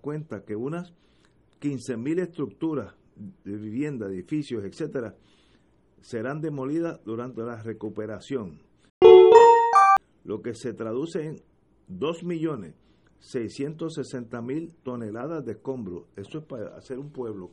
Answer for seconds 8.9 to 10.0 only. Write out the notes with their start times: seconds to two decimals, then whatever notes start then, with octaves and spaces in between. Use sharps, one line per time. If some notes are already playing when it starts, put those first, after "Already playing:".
9.02 F#4 A4
9.32 A#4 A#5
9.73 G5 D6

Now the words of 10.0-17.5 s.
lo que se traduce en 2.660.000 toneladas de escombros. Eso es para hacer un pueblo